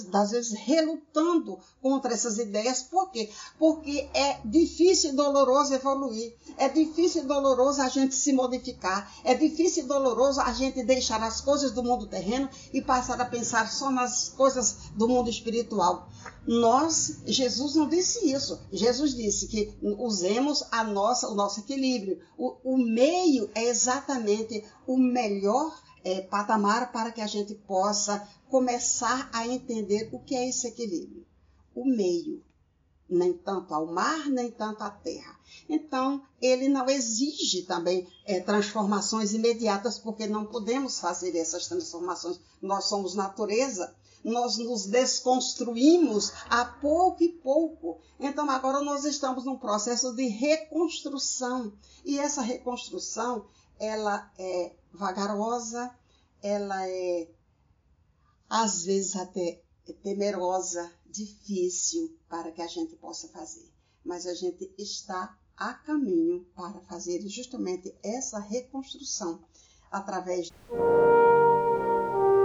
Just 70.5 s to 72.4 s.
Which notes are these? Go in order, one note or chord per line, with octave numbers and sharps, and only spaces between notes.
F2 D3 G3 A#3 A#4
G2 D3 G3
F2 C3 G3 A#4
A#2 G4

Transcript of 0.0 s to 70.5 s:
das vezes, relutando contra essas ideias. Por quê? Porque é difícil e doloroso evoluir. É difícil e doloroso a gente se modificar. É difícil e doloroso a gente deixar as coisas do mundo terreno e passar a pensar só nas coisas do mundo espiritual. Nós, Jesus não disse isso. Jesus disse que usemos a nossa, o nosso equilíbrio. O, o meio é exatamente o melhor é, patamar para que a gente possa começar a entender o que é esse equilíbrio. O meio, nem tanto ao mar, nem tanto à terra. Então, ele não exige também é, transformações imediatas, porque não podemos fazer essas transformações. Nós somos natureza, nós nos desconstruímos a pouco e pouco. Então, agora nós estamos num processo de reconstrução. E essa reconstrução, ela é vagarosa, ela é às vezes até temerosa, difícil para que a gente possa fazer. Mas a gente está a caminho para fazer justamente essa reconstrução através